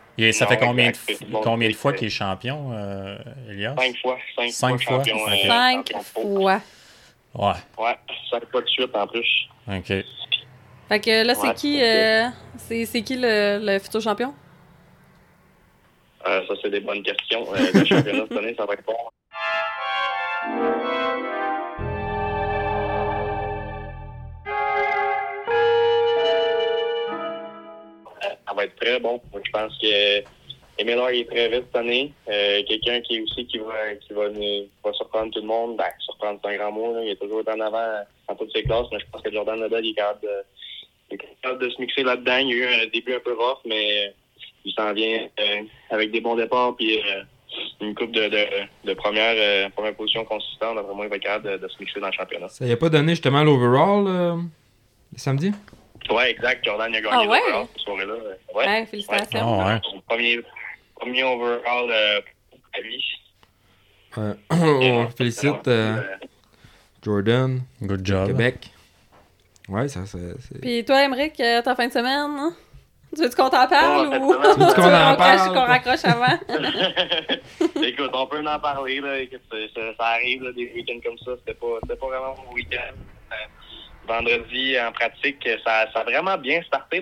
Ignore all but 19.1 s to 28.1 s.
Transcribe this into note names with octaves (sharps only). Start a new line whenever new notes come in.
E5 G#5 A5 C6 D6 F6
C5 C#5 G5 C#6 F6
F5 A5
A#3 B3 C#4 D#4 E4 G4
C4 B4 C5 E5 C#6
D#4 F4 G4
E1 G#2 D5 G5 A5
G#4 C#5 F5 G5
A#4 B4 D5 G#5 F#6
A4 E5
G#3 E4